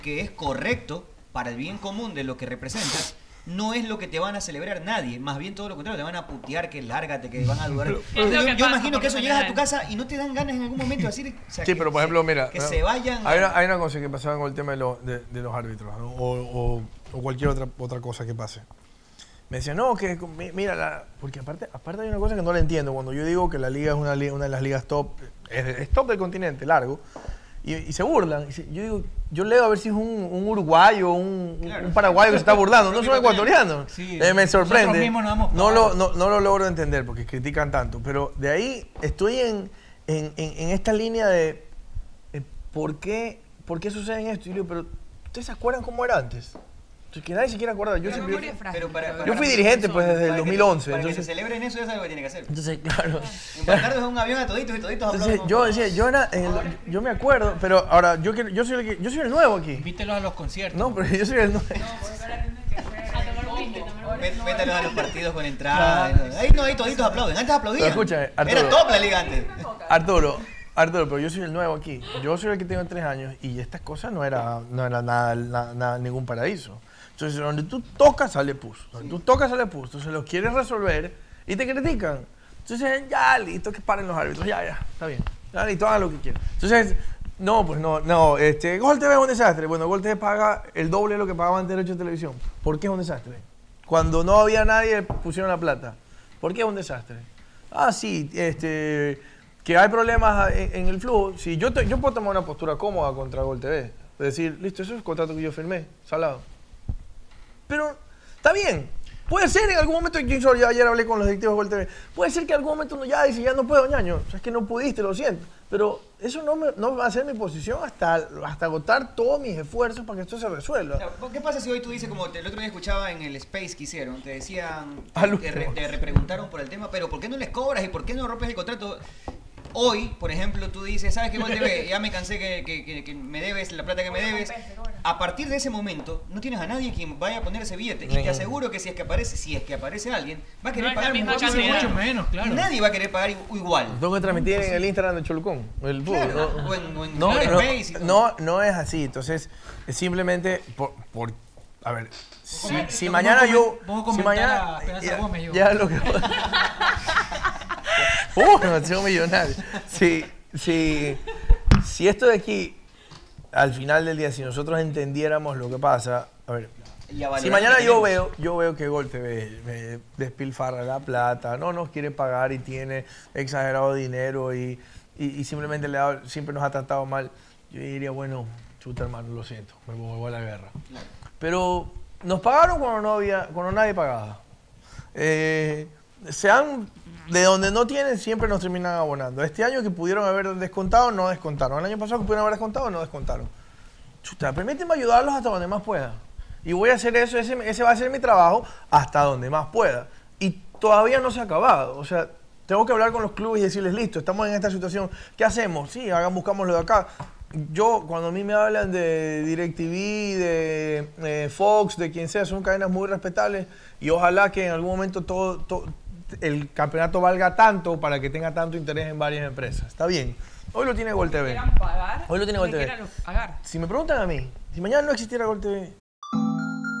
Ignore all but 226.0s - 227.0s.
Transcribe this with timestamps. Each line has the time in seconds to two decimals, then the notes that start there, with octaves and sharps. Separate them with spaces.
226.23 D6
226.33 E3 A3 C4 E6
226.59 F6
226.84 F6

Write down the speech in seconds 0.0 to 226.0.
que es correcto para el bien común de lo que representas. No es lo que te van a celebrar nadie, más bien todo lo contrario, te van a putear, que lárgate, que van a dudar. Yo yo pasa imagino que eso llegas a tu casa y no te dan ganas en algún momento de decir. o sea, Sí, que pero por se- ejemplo, mira, Que no, se vayan. Hay una, hay una cosa que pasaba con el tema de, lo- de- de los árbitros ¿no? o, o- o cualquier otra, otra cosa que pase. Me decían, no, que mi- mira, la- porque aparte, aparte hay una cosa que no la entiendo. Cuando yo digo que la liga es una, una de las ligas top, es, es top del continente, largo, y, y se burlan. yo digo, yo leo a ver si es un, un uruguayo, un, un paraguayo que se está burlando. No son ecuatorianos. Sí, Eh, me sorprende. No lo, no, no lo logro entender porque critican tanto. Pero de ahí estoy en, en, en- en esta línea de eh, ¿por, qué, ¿por qué sucede esto? Y yo digo, pero ¿ustedes se acuerdan cómo era antes? Entonces, que nadie se quiere acordar. Yo, siempre- es. Pero para- yo para- fui dirigente pues desde el para que- 2011. Para que se entonces, celebren eso, ya sabes lo que tiene que hacer. entonces, claro. Embarcar desde un avión a toditos y toditos Entonces, yo decía, yo era, el- yo me acuerdo, pero ahora yo quiero, yo soy el que, yo soy el nuevo aquí. Invítelos a los conciertos. No, pero yo soy el nuevo. Vé- Vétalos a los partidos con entrada. eso. Ahí no, ahí toditos aplauden. Antes aplaudían. Pero escúchame, Arturo. Era top la liga antes. Arturo, Arturo, pero yo soy el nuevo aquí. Yo soy el que tengo tres años y estas cosas no era, no era nada, na- nada- ningún paraíso. Entonces, donde tú tocas, sale pus. Donde tú tocas, sale pus. Entonces, lo quieres resolver y te critican. Entonces, ya, listo, que paren los árbitros. Ya, ya, está bien. Ya, listo, hagan lo que quieran. Entonces, no, pues no, no. Este, Gol TV es un desastre. Bueno, Gol TV paga el doble de lo que pagaban derechos de televisión. ¿Por qué es un desastre? Cuando no había nadie, pusieron la plata. ¿Por qué es un desastre? Ah, sí, este, que hay problemas en, en el flujo. Si yo, te- yo puedo tomar una postura cómoda contra Gol TV. Decir, listo, eso es el contrato que yo firmé, salado. Pero está bien. Puede ser en algún momento, yo ya ayer hablé con los directivos de Gol TV, puede ser que en algún momento uno ya dice, ya no puedo, ñaño, o sea, es que no pudiste, lo siento. Pero eso no, me- no va a ser mi posición hasta, hasta agotar todos mis esfuerzos para que esto se resuelva. Claro, ¿Qué pasa si hoy tú dices, como el otro día escuchaba en el Space que hicieron, te decían, te, re- te repreguntaron por el tema, pero ¿por qué no les cobras y por qué no rompes el contrato? Hoy, por ejemplo, tú dices, ¿sabes qué, Gol TV? Ya me cansé que, que- que- que me debes la plata que me debes. A partir de ese momento, no tienes a nadie quien vaya a poner ese billete. Y te aseguro que si es que aparece, si es que aparece alguien, va a querer No pagar. Mucho menos, claro. Nadie va a querer pagar igual. Tengo que transmitir en el Instagram de Cholucón, el fútbol. Claro, ¿no? o en- o en no, es así. Entonces, es simplemente por, por- a ver, si, mañana yo, pongo si mañana, a Gómez, yo. ya lo que, uh, demasiado millonario. Si, si, si esto de aquí, al final del día, si nosotros entendiéramos lo que pasa, a ver, si mañana yo veo, yo veo que Gol TV me despilfarra la plata, no nos quiere pagar y tiene exagerado dinero y, y- y simplemente le da- siempre nos ha tratado mal, yo diría, bueno, chuta hermano, lo siento, me vuelvo a la guerra. Pero nos pagaron cuando no había, cuando nadie pagaba. Eh, se han, de donde no tienen, siempre nos terminan abonando. Este año que pudieron haber descontado, no descontaron. El año pasado que pudieron haber descontado, no descontaron. Chuta, permíteme ayudarlos hasta donde más pueda. Y voy a hacer eso, ese, ese va a ser mi trabajo hasta donde más pueda. Y todavía no se ha acabado. O sea, tengo que hablar con los clubes y decirles, listo, estamos en esta situación, ¿qué hacemos? Sí, hagan, buscamos lo de acá. Yo, cuando a mí me hablan de DirecTV, de eh, Fox, de quien sea, son cadenas muy respetables y ojalá que en algún momento todo, el campeonato valga tanto para que tenga tanto interés en varias empresas. Está bien. Hoy lo tiene Gol TV. pagar, Hoy lo tiene Gol TV. pagar. Si me preguntan a mí, si mañana no existiera Gol TV,